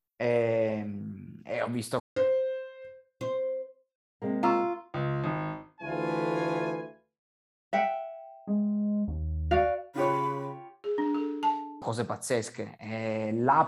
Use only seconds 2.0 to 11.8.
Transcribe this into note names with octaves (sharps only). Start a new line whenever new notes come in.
C5
C5
C3 G#3 A#3
F4 A#5 C#6 E6
C#2
G#1
D2 E3 A3 F4 G#5
E5 F#5 G5
G#3
D#2
F#4 D5 F5
C#3 F4 G4 C#5 B5
G#4
D4
A4
A5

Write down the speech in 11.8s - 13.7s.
cose pazzesche. E là